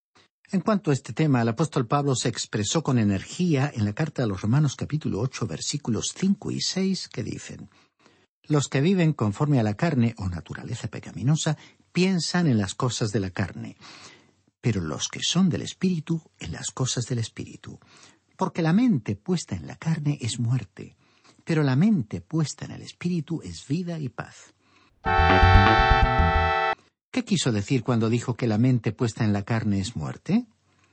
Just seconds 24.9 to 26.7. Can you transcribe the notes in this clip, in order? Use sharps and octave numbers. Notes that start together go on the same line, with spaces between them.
F#2 F#4 A4 E5 G5
E2
F#2
F#2
G2
A2
B2
B2
B2 F#4 A4 E5 G5
E2
E2